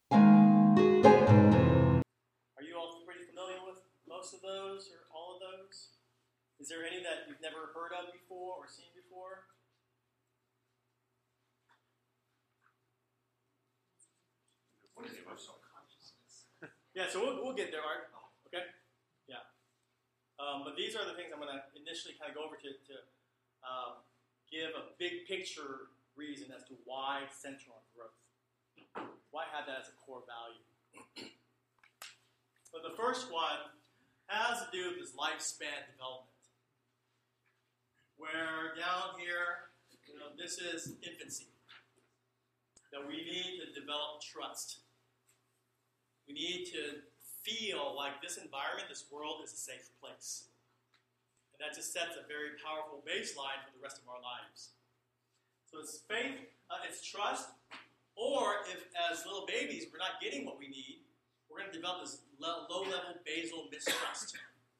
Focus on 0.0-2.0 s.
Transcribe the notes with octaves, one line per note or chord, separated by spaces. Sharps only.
D#3 G#3 A#3 F5 G#5
F#4 G#4
D3 B3 G#4 C5 C#5 G#5
G#2 B2
F2 C3 E3